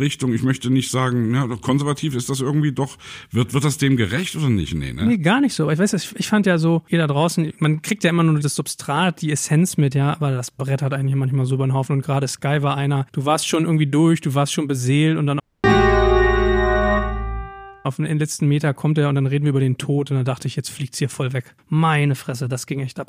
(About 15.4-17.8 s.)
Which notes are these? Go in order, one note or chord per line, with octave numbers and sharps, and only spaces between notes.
A1 G#3 F#4 G4 A#6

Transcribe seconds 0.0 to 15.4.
Richtung, ich möchte nicht sagen, ja, konservativ ist das irgendwie doch, wird, wird das dem gerecht oder nicht? Nee, ne? nee gar nicht so. Ich weiß, ich fand ja so, da draußen, man kriegt ja immer nur das Substrat, die Essenz mit, ja, aber das Brett hat eigentlich manchmal so über den Haufen und gerade Sky war einer, du warst schon irgendwie durch, du warst schon beseelt und dann